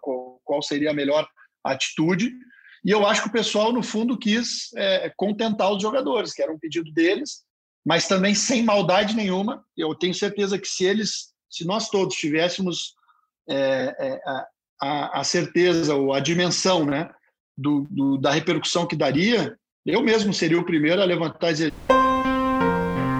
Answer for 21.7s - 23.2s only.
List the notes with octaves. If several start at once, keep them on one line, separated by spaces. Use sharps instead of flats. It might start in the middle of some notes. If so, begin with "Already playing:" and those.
C4 C5
C4
F2 A#4
C3